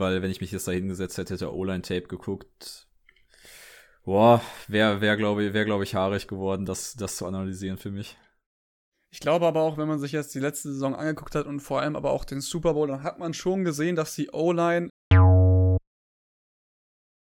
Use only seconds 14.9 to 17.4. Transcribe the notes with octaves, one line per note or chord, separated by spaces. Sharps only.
F#2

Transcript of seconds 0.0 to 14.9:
weil wenn ich mich jetzt da hingesetzt hätte, hätte O-Line Tape geguckt. Boah, wäre wär, glaube ich, wär, glaub ich, haarig geworden, das, das zu analysieren für mich. Ich glaube aber auch, wenn man sich jetzt die letzte Saison angeguckt hat und vor allem aber auch den Super Bowl, dann hat man schon gesehen, dass die O-Line